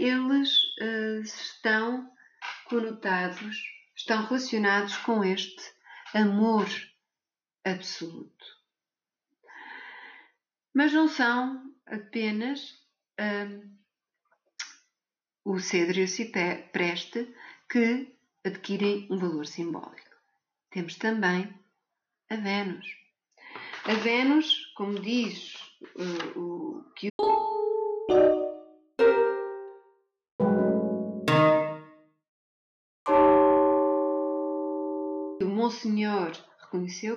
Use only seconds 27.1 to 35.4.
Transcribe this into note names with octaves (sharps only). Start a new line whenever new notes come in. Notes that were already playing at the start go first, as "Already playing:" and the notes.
G#4 A4
D#4 F#4 D5 D#5
G4 A#4 C5
F#3 G#3 B4
A3 C#4
D#3
D#4 G4 C#5 A5 C6 D6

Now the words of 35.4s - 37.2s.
o Monsenhor reconheceu